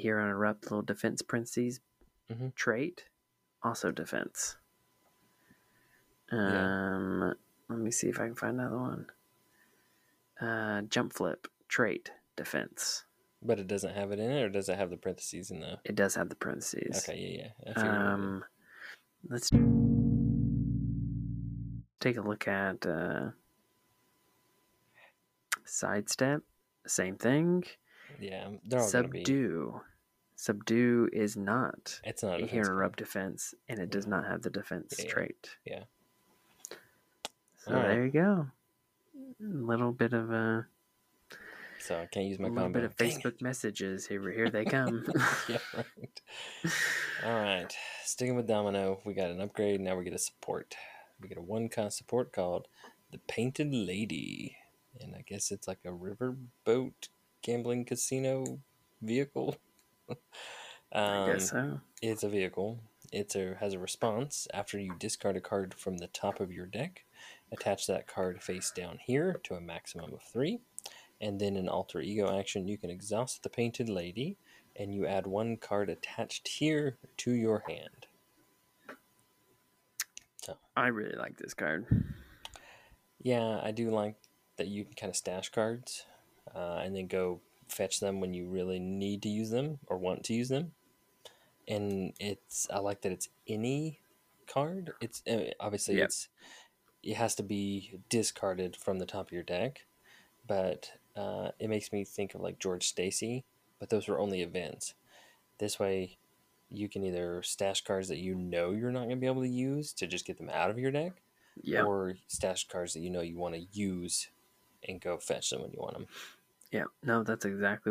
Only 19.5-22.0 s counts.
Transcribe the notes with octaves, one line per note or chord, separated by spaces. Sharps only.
A#1 A2 C#3 A#3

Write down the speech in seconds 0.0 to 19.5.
hero interrupt little defense parentheses Mhm. trait, also defense. Yeah. Um, let me see if I can find another one. Uh, jump flip trait defense. But it doesn't have it in it, or does it have the parentheses in the? It does have the parentheses. Okay, yeah, yeah. I figured it would. Um, let's